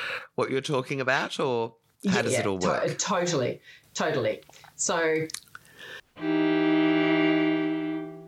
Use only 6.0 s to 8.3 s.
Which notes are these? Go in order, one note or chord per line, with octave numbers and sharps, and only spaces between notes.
E3 D#4 G4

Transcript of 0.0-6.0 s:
What you're talking about, or how does Yeah, it all to- work? totally, totally. So,